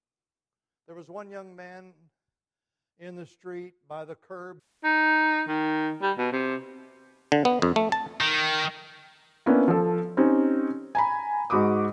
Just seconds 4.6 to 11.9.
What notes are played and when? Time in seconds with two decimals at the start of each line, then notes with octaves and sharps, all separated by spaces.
4.84 D#4
5.48 D#3
6.02 G3
6.18 B2
6.32 C3
7.32 D3
7.45 B3
7.62 F2
7.76 A3
7.92 A5
8.21 D#3
9.46 A#3 B3 C#4 D4 E4
9.68 F3 A4
10.17 C4 C#4 D#4 G4
10.95 G#5 A#5 B5
11.50 G#2 F#4 B5 D6 D#6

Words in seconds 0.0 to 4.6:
There was one young man in the street by the curb.